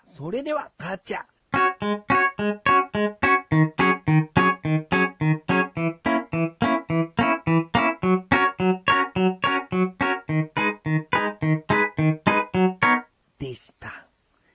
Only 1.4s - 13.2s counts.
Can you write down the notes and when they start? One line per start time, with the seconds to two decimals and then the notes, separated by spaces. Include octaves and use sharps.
1.54 C#4 F#4 C#5
1.82 G#3
2.10 C#4 F#4 C#5
2.39 G#3
2.66 C#4 F#4 C#5
2.95 G#3
3.23 C#4 F#4 C#5
3.52 D#3
3.79 F#3 C#4 G#4 C#5
4.08 D#3
4.37 F#3 C#4 G#4 C#5
4.65 D#3
4.92 F#3 C#4 G#4 C#5
5.21 D#3
5.49 F#3 C#4 G#4 C#5
5.77 E3
6.06 A#3 C#4 E4
6.33 E3
6.62 A#3 C#4 E4
6.90 E3
7.19 A#3 C#4 E4
7.47 E3
7.75 A#3 C#4 E4
8.03 F#3
8.32 C#4 F#4 A#4 C#5
8.60 F#3
8.88 C#4 F#4 A#4 C#5
9.16 F#3
9.44 C#4 F#4 A#4 C#5
9.72 F#3
10.01 C#4 F#4 A#4 C#5
10.29 D#3
10.57 G#3 D#4 G#4 B4
10.86 D#3
11.13 G#3 D#4 G#4 B4
11.42 D#3
11.70 G#3 D#4 G#4 B4
11.99 D#3
12.27 G#3 D#4 G#4 B4
12.55 F#3
12.83 B3 D#4 A#4 C#5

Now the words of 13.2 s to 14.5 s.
でした。